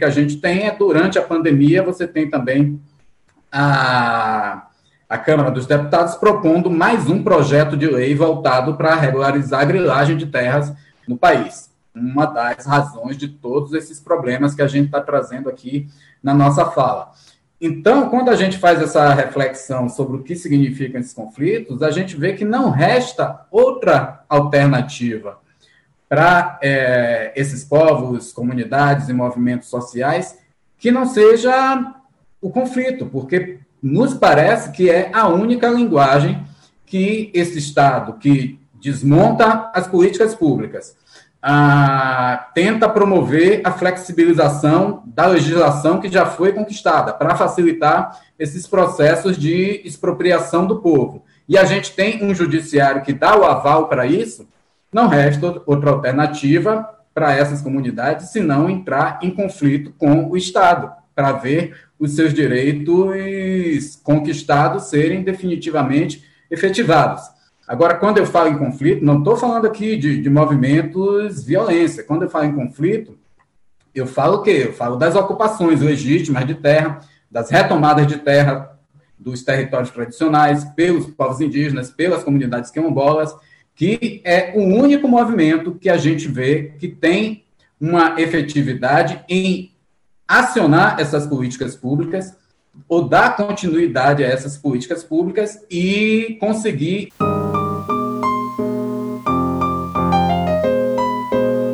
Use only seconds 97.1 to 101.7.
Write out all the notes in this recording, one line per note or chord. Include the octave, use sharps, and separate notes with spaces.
G2 D#3 G#3 D#6
D6
B2 G#3 D6
C6
B2 G#3
F2 C3 F3 D6
D6
F2 C3 F3 D6
G5
F5
D#5
B2 G#3 C5
B5
B2 G#3 C5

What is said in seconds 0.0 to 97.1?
que a gente tem é durante a pandemia, você tem também a, a Câmara dos Deputados propondo mais um projeto de lei voltado para regularizar a grilagem de terras no país. Uma das razões de todos esses problemas que a gente está trazendo aqui na nossa fala. Então, quando a gente faz essa reflexão sobre o que significam esses conflitos, a gente vê que não resta outra alternativa para é, esses povos, comunidades e movimentos sociais que não seja o conflito, porque nos parece que é a única linguagem que esse Estado, que desmonta as políticas públicas, ah, tenta promover a flexibilização da legislação que já foi conquistada, para facilitar esses processos de expropriação do povo. E a gente tem um judiciário que dá o aval para isso, não resta outra alternativa para essas comunidades senão entrar em conflito com o Estado, para ver os seus direitos conquistados serem definitivamente efetivados. Agora, quando eu falo em conflito, não estou falando aqui de, de movimentos violência. Quando eu falo em conflito, eu falo o quê? Eu falo das ocupações legítimas de terra, das retomadas de terra dos territórios tradicionais pelos povos indígenas, pelas comunidades quilombolas, que é o único movimento que a gente vê que tem uma efetividade em acionar essas políticas públicas ou dar continuidade a essas políticas públicas e conseguir